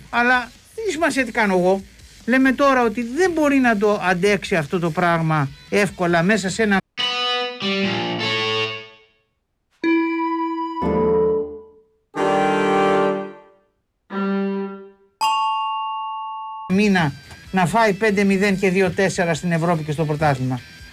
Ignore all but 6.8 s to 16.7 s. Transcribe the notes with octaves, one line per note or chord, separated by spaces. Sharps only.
B3 B5
G3
A#2 F3
A4 C#5
E4 B5
D#2 F3 G#3 D4 A4
D#3 G3 D4 F4 G4 A4
G3
A5 C#6 F7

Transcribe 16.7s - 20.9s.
μήνα να φάει 5-0 και 2-4 στην Ευρώπη και στο πρωτάθλημα.